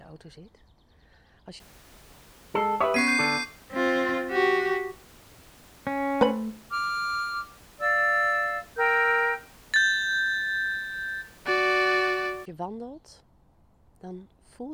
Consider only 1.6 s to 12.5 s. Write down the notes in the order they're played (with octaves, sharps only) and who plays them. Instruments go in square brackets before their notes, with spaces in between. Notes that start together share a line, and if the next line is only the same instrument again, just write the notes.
[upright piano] G#3 C7 [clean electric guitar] A4
[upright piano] G4 E5 D#6 [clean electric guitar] B4 C#5
[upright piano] B3 [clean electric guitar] C#4 [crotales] C#6 C7 D#7
[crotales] C#6 G6 C7
[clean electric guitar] D3 D4 A4
[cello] C4 F4
F#4 G4
[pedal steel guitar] C#4
[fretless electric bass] A3 [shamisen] B4 C5 B5
[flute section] D6 F6
D5 F5 E6
A#4 G5 E6 G6
[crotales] G6 A6
[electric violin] F#4 D5